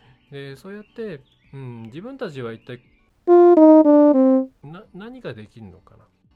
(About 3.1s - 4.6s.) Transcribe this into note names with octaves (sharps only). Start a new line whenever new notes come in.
F4
D#4
D4
C4